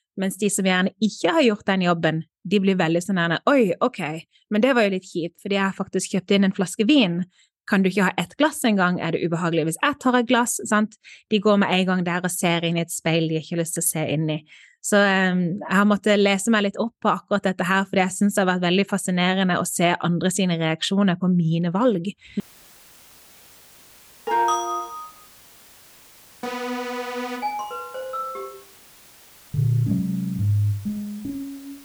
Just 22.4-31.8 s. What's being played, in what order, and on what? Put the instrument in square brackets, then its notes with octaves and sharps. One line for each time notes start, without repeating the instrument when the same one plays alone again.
[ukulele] F4 A#4 [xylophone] G#5 A#5 G6
[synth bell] D#6
[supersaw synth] B3
[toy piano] G#5
C6
B4
C5
E6
G4
[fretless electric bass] A#2 D3
C3 F#3 G#3 C#4
G#2
G#3
C#4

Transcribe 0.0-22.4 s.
Mens de som gjerne ikke har gjort den jobben, de blir veldig sånn her Oi, ok, men det var jo litt kjipt, fordi jeg har faktisk kjøpt inn en flaske vin. Kan du ikke ha ett glass engang? Er det ubehagelig hvis jeg tar et glass? Sant? De går med en gang der og ser inn i et speil de ikke har lyst til å se inn i. Så um, jeg har måttet lese meg litt opp på akkurat dette her, fordi jeg syns det har vært veldig fascinerende å se andre sine reaksjoner på mine valg.